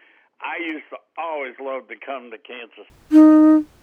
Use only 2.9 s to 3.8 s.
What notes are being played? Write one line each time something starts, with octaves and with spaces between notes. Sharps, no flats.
D#4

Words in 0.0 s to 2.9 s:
I used to always love to come to Kansas